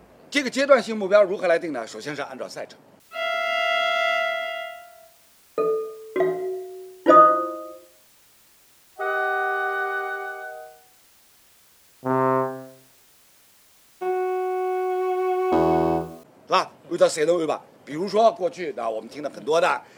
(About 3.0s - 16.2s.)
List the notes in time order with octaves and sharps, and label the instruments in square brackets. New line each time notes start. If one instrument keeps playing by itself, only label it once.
[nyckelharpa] E5 F5
[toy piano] A4
F#4 F5
E4 F4 C5 D#5 D#6
[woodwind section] G4 A#4 D#5 F#5
[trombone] C3
[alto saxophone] F#4
[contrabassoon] E2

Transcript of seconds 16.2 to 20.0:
是吧？按照赛程安排。比如说过去啊，我们听的很多的